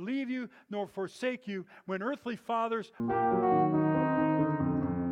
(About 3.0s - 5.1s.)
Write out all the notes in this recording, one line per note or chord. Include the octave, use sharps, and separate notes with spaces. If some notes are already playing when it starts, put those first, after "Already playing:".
Already playing: A#2
A#3 G4
F#3
F#4
D#3
D#3 D#4
C4
D#3
D3
F2
F2